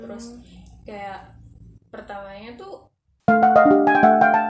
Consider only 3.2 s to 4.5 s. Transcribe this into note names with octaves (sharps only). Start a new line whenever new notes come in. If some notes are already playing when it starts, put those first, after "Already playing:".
A3 F5
F#5
D#5 F5
D4
G4
G#5
G5
A3 E5 F#5
F5 G5
A5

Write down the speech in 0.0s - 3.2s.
Terus kayak pertamanya tuh